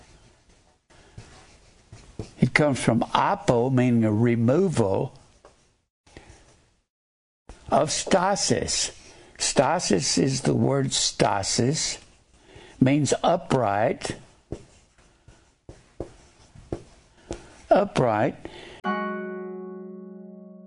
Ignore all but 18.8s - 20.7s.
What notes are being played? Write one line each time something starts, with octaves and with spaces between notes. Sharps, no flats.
F#3 G#3 F#5 C#6 F#6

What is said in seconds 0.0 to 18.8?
It comes from apo, meaning a removal, of stasis. Stasis is the word stasis, means upright. Upright.